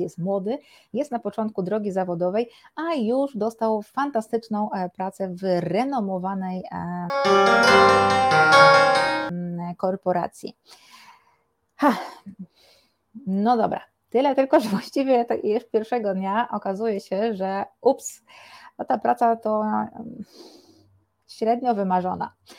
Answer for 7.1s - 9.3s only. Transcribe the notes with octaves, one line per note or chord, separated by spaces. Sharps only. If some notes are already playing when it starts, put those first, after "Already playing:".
Already playing: C#4 C#5
G3
A#3
B4
G2 C4 C5
C4
C4
D#3
C#4 D#4 C#5
C4
D#4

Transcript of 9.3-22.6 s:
korporacji. Ha. No dobra, tyle tylko, że właściwie już pierwszego dnia okazuje się, że ups, no ta praca to średnio wymarzona.